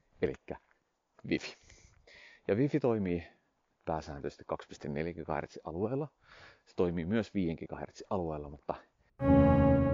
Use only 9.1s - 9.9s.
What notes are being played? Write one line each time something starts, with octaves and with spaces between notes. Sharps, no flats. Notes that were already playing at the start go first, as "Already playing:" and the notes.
F1 D#2 C#4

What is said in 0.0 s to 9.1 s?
eli Wi-Fi. Ja Wi-Fi toimii pääsääntöisesti 2,4 GHz alueella. Se toimii myös 5 GHz alueella, mutta